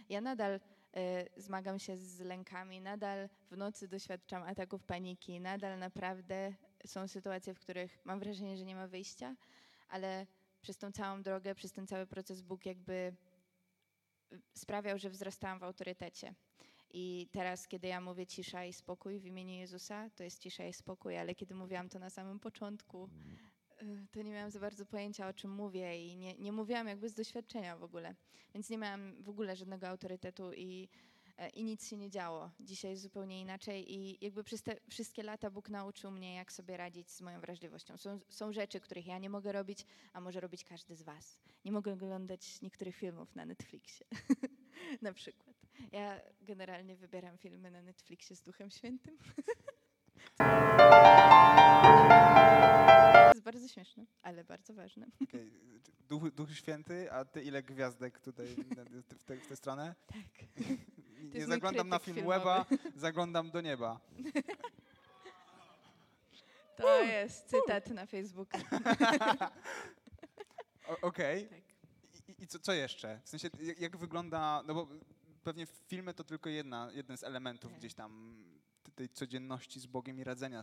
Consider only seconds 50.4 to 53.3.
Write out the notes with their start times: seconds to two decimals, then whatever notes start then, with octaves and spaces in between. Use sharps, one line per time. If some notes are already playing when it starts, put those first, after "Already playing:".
Already playing: E1 D2 C3 E5
50.79 D5 F5
50.92 F5 A5
51.05 G5 A#5
51.17 G5 A#5
51.31 A5 C6
51.57 G5 A#5
51.83 E1 D2 D3 G5 A#5
52.10 F5 A5
52.36 E5 G5
52.62 E5 G5
52.88 E5 G5
53.14 D5 F5